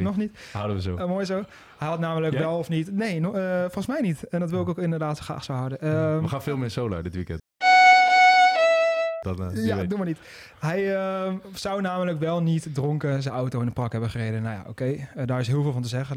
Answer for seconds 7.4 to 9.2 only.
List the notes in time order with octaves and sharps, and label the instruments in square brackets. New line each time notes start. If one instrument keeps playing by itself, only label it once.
[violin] F#5
F#5
E5